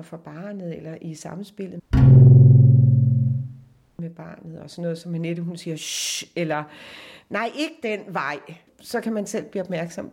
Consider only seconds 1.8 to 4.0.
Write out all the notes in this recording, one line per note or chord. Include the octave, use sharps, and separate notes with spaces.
A2 C3